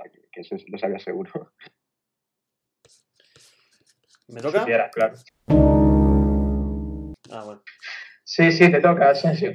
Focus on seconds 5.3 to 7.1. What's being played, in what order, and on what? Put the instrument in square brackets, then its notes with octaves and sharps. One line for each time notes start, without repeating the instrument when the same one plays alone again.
[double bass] C#2 [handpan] D#3 D4 D#4